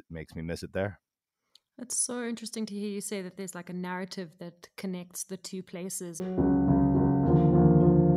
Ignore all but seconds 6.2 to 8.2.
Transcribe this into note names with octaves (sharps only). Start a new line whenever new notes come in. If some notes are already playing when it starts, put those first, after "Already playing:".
Already playing: F#3
C#2 C#3 F#3
C#2 C#3 F#3
C#2 C#3 F#3
D#2 D3 F3
D#2 D3 F3
D#2 D3 F3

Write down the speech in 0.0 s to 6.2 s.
it makes me miss it there it's so interesting to hear you say that there's like a narrative that connects the two places